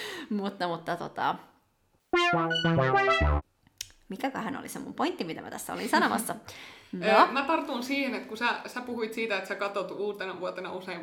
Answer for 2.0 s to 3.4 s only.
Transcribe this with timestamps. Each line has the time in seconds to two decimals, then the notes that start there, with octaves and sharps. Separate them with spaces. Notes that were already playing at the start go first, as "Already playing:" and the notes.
2.13 F4
2.33 E3
2.50 F#6
2.64 E3
2.77 C3
2.93 G4
3.07 E5
3.21 D2